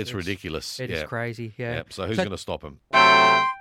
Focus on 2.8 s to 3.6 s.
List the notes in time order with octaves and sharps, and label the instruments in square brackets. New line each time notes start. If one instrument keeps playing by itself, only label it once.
[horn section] C3 F#3 A3 [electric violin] G5 [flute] C6